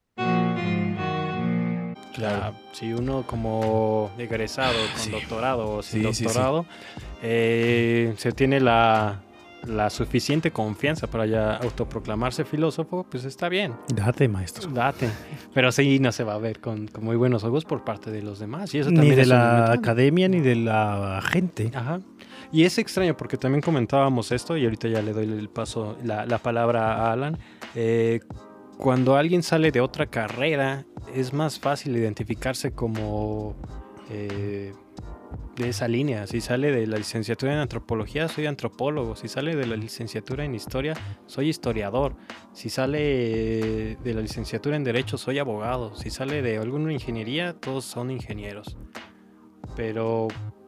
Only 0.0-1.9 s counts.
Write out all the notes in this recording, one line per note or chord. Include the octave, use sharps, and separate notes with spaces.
A#2 F3 F#4
G#2 F3 F4
F#2 D#3 F#4
A#2 F3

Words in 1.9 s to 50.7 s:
O sea, Claro. si uno como egresado, con Sí. doctorado o sin Sí, sí, sí. doctorado, eh, se tiene la, la suficiente confianza para ya autoproclamarse filósofo, pues está bien, Date, maestro. date. Pero sí no se va a ver con, con muy buenos ojos por parte de los demás. Y eso Ni también de es un la academia ni de la gente. Ajá. Y es extraño porque también comentábamos esto, y ahorita ya le doy el paso, la, la palabra a Alan. eh, cuando alguien sale de otra carrera, es más fácil identificarse como eh, de esa línea. Si sale de la licenciatura en antropología, soy antropólogo. Si sale de la licenciatura en historia, soy historiador. Si sale de la licenciatura en derecho, soy abogado. Si sale de alguna ingeniería, todos son ingenieros. Pero